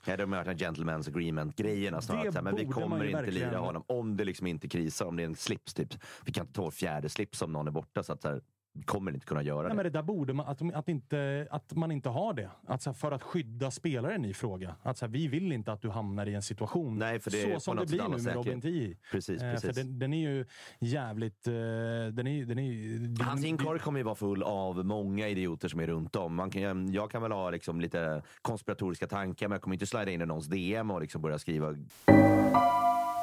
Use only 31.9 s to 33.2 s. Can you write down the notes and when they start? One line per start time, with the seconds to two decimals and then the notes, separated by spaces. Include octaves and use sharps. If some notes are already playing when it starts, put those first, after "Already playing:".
32.08 G#1 C#4 D#4 C#5 G5 B6
32.54 F5 B5 D6